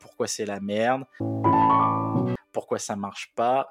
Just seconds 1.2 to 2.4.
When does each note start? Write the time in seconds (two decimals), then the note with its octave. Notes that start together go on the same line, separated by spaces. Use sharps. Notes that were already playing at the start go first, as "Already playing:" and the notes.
Already playing: A1 A2 E3
1.44 A1 A2 E3 B5
1.53 A5
1.61 B5
1.70 C#6
1.79 D6
2.15 B2 F#3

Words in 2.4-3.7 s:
Pourquoi ça marche pas?